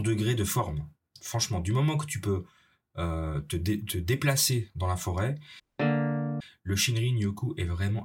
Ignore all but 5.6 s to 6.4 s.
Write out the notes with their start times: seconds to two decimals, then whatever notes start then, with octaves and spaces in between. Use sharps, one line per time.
5.79 D3 A#3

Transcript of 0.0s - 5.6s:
degré de forme. Franchement, du moment que tu peux euh, te, te déplacer dans la forêt,